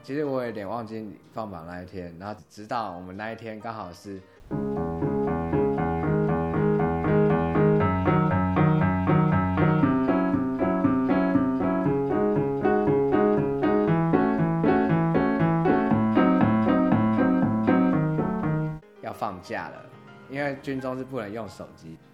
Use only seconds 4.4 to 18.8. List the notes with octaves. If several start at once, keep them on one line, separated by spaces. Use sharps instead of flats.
C#3 G#3
E2
C#3 G#3
E2
C#3 G#3
E2
D#3 G#3
E2
D#3 G#3
E2
D#3 G#3
E2
D#3 G#3
F#2
D#3 F#3
F#2
D#3 F#3
F#2
D#3 F#3
F#2
D#3 F#3
C3
F#3 C#4 E4
C3
F#3 C#4 E4
C3
F#3 C#4 E4
C3
F#3 C#4 E4
C#3
G#3 D#4 F#4
C#3
G#3 D#4 F#4
C#3
G#3 D#4 F#4
C#3
G#3 D#4 F#4
E3
A3 C#4 F#4
E3
A3 C#4 F#4
E3
A3 C#4 F#4
E3
A3 C#4 F#4
A2
F#3 C4 D#4
A2
F#3 C4 D#4
A2
F#3 C4 D#4
A2
F#3 C4 D#4
D#3
F#3 A3
D#3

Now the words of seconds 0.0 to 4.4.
其实我有点忘记放榜那一天，然后直到我们那一天刚好是